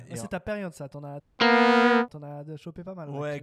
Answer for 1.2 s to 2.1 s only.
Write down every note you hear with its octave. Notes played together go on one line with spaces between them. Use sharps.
A#3 B3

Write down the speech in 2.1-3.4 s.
t'en as chopé pas mal. Ouais,